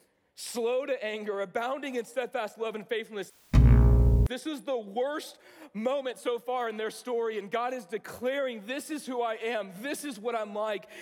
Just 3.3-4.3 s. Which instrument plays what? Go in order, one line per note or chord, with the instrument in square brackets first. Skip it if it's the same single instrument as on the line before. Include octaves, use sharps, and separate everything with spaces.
[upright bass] F1 A#1